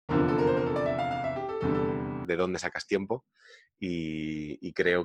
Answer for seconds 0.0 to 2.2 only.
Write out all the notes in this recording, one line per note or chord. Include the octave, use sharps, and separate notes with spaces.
F1 E2 D3 F3 A#4
A4
A#4
C5
A#4
A4
D5
E5
F5
F5
E5
G4
A4
F1 E2 D3 G3 A4
A4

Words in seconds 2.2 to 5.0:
¿De dónde sacas tiempo? Y, creo